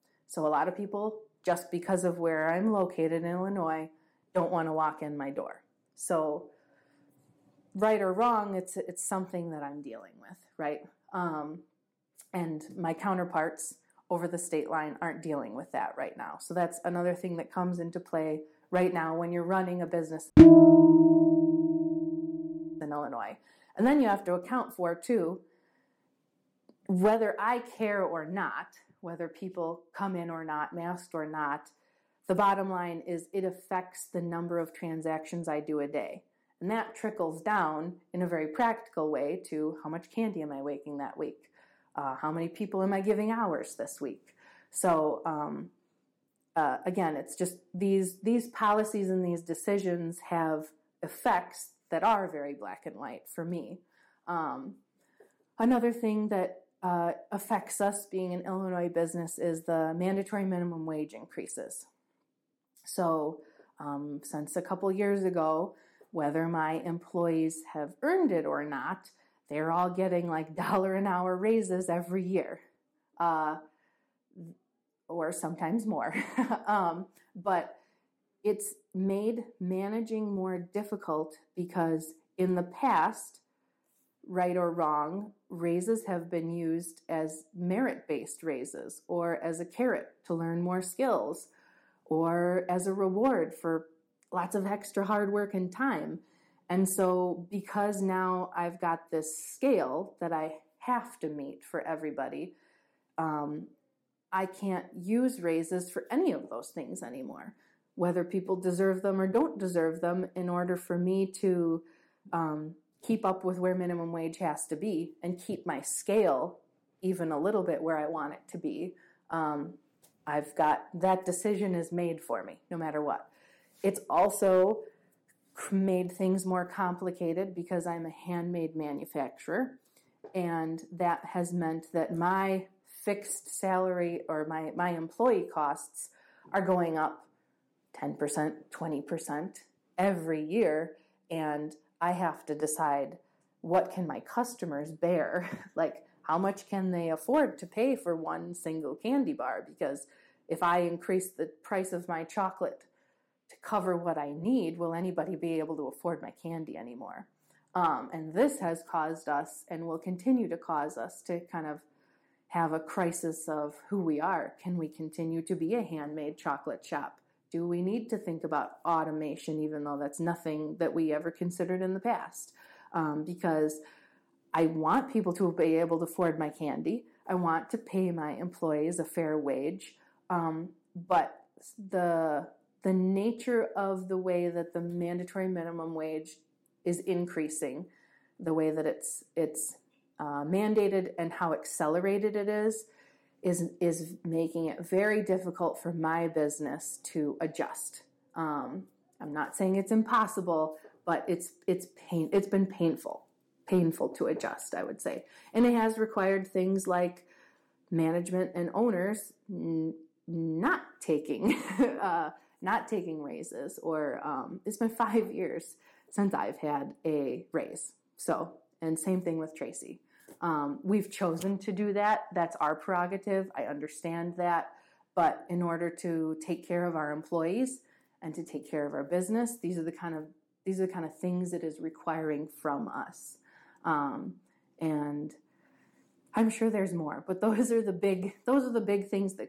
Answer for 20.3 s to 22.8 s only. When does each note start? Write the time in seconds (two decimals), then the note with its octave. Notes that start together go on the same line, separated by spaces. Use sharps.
20.37 D#4 E4